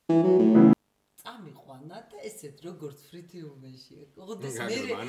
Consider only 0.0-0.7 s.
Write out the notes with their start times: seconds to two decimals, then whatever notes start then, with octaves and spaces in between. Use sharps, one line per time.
0.09 E3
0.23 F#3
0.38 A2
0.54 C#3 E3 B3 E4 G#4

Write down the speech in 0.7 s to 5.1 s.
წამიყვანა და ესეთ როგორც ფრითიუმეში. ოღონდ მე